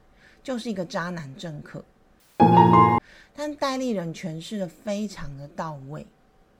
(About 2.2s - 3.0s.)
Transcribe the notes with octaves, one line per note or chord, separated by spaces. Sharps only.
A#2 F3 A#3 G#5
A#5
C6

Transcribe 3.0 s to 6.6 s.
但戴立人诠释的非常的到位，